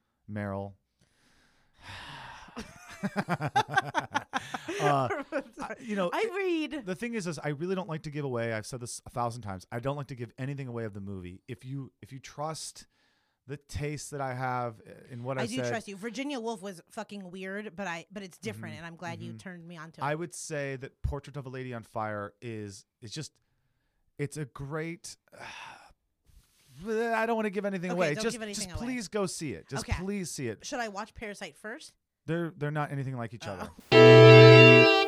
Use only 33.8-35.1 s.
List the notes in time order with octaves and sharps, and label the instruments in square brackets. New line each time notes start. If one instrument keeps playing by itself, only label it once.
[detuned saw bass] B2 [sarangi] E4 [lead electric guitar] G4 [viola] A4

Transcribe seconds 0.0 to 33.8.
Meryl. uh, I- you know, I read. the thing is, is I really don't like to give away. I've said this a thousand times. I don't like to give anything away of the movie. If you if you trust the taste that I have in what I, I do said, trust you. Virginia Woolf was fucking weird, but I but it's different, and I'm glad you turned me on to it. Mm-hmm. I would say that Portrait of a Lady on Fire is is just it's a great I don't want to give anything Okay, away. don't just give anything just away. please go see it. Just Okay. please see it. Should I watch Parasite first? They're they're not anything like each other.